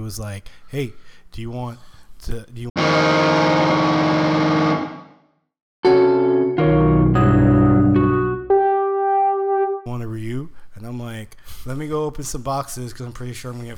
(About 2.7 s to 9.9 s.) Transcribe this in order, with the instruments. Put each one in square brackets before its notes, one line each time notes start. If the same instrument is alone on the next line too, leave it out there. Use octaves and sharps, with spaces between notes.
[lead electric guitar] F2 D#3
[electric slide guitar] C3 C#4 A4 [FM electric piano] F#4
[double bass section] B1 [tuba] D#3 [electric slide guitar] F4 A#4 C#5
[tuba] G2 [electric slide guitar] F#3 E4 [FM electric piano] D#6
[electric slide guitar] F#4
[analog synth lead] G4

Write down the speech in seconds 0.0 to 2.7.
was like, "Hey, do you want to? Do you